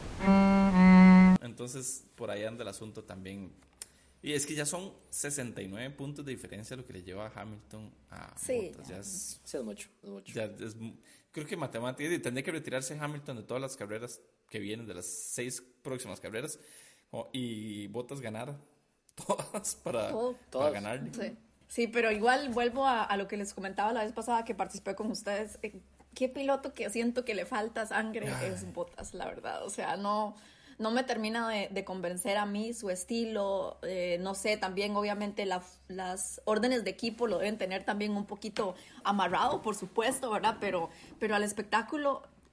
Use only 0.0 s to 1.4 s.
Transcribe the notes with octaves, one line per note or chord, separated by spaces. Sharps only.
G3
F#3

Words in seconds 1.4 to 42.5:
entonces por ahí anda el asunto también. Y es que ya son 69 puntos de diferencia lo que le lleva a Hamilton a Sí, Bottas, ya. ya es, sí, es mucho, es mucho. ya es mu- creo que matemáticas, y tendría que retirarse Hamilton de todas las carreras que vienen, de las seis próximas carreras, y Bottas ganar todas para, Todas. ganarle. Sí. Sí, pero igual vuelvo a, a lo que les comentaba la vez pasada que participé con ustedes. Eh, ¿Qué piloto que siento que le falta sangre es Botas, la verdad? O sea, no, no me termina de, de convencer a mí su estilo. eh, no sé, también obviamente la- las órdenes de equipo lo deben tener también un poquito amarrado, por supuesto, ¿verdad? Pero, pero al espectáculo